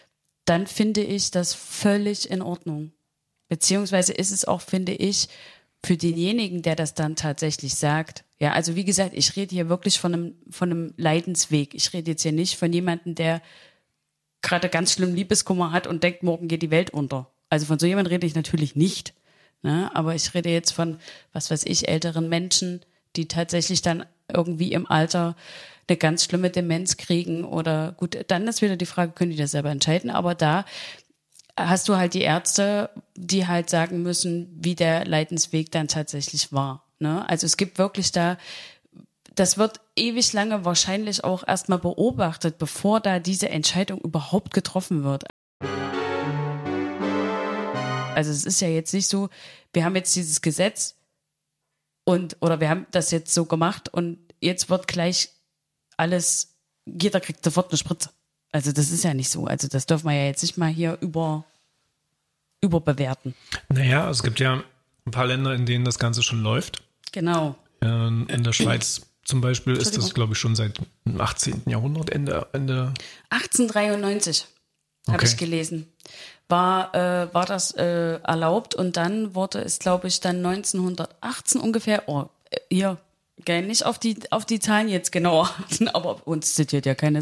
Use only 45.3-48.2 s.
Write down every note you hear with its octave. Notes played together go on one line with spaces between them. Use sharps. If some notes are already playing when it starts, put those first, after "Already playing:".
G2 C#3 G4 G#4 F#6
C#4 F#4 A4 A#4 A5
D3
G2 D4 F#4
G3 G#3 D4 A4 C5 E5
C3 D#5 F#5 C6 F#6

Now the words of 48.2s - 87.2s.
Also es ist ja jetzt nicht so, wir haben jetzt dieses Gesetz und oder wir haben das jetzt so gemacht und jetzt wird gleich alles, jeder kriegt sofort eine Spritze. Also das ist ja nicht so. Also das dürfen wir ja jetzt nicht mal hier über überbewerten. Naja, es gibt ja ein paar Länder, in denen das Ganze schon läuft. Genau. In, in der Schweiz zum Beispiel ist das, glaube ich, schon seit dem 18. Jahrhundert, Ende, Ende 1893 habe Okay. ich gelesen. War, äh, war das äh, erlaubt und dann wurde es, glaube ich, dann 1918 ungefähr, oh, äh, hier, gell, nicht auf die, auf die Zahlen jetzt genau achten, aber uns zitiert ja keine